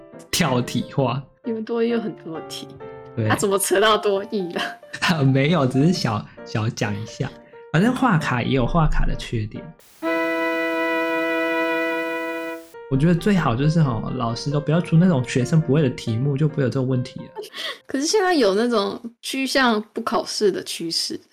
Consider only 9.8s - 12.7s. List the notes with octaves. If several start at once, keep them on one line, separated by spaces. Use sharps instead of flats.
E4 B4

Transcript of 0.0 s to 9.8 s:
跳题画。你们多益有很多题，对，他、啊、怎么扯到多益了？啊，没有，只是小小讲一下。反正画卡也有画卡的缺点，